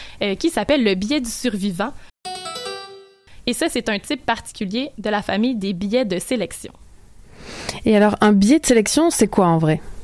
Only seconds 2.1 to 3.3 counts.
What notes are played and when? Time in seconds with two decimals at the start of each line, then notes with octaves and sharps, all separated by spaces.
2.25 F#4
2.35 F#4
2.45 E4
2.55 B4
2.66 G4